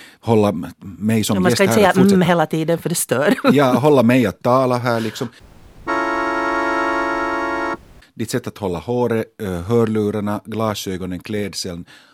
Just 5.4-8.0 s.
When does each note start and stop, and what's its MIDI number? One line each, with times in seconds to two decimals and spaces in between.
5.87 7.73 61
5.87 7.73 64
5.87 7.73 65
5.87 7.73 69
5.87 7.73 82
5.87 7.73 85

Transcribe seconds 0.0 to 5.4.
hålla mig som ja, gäst här. Man ska inte säga mm hela tiden för det stör. ja, hålla mig att tala här liksom.